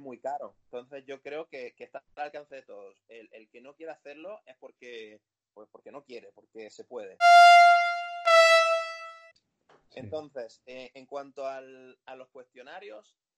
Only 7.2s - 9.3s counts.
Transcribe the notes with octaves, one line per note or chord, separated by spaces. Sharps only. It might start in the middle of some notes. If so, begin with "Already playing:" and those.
Already playing: F5
E5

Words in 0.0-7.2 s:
muy caro. Entonces yo creo que, que está al alcance de todos. El, el, que no quiere hacerlo es porque, pues porque no quiere, porque se puede.